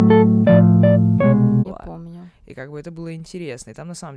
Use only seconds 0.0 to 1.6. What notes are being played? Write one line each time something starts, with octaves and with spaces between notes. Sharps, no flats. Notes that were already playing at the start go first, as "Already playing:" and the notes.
Already playing: A2 F#3 A3
A4
A2 F3 A3 D5
D5
C2 B2 G#3 C#5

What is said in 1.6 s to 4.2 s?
была. помню. И как бы это было интересно. И там на самом